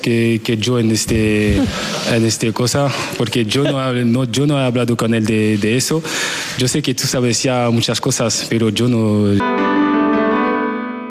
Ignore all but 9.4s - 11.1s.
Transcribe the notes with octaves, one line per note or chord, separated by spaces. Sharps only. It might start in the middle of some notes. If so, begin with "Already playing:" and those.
Already playing: G3 A3 B3
D4
D4
A3
A3
B3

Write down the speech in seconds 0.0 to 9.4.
que, que yo en este, en este cosa, porque yo no, no, yo no he hablado con él de, de, eso. Yo sé que tú sabes ya muchas cosas, pero yo no